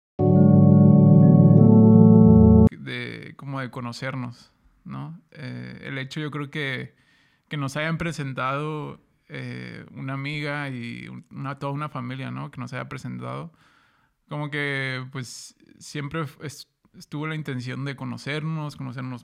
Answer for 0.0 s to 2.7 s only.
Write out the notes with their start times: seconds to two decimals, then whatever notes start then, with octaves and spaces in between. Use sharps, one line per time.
0.19 G#2 D3 F#3
0.36 G#3
0.53 G#2
0.71 G#3
0.88 A2
1.06 E3
1.23 B3
1.39 A2
1.57 A2 F#3 A3
1.74 A2
1.92 E3
2.09 A2
2.26 E2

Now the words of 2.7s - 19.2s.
de como de conocernos, ¿no? Eh, el hecho yo creo que, que nos hayan presentado eh, una amiga y una, toda una familia, ¿no? Que nos haya presentado como que pues siempre estuvo la intención de conocernos, conocernos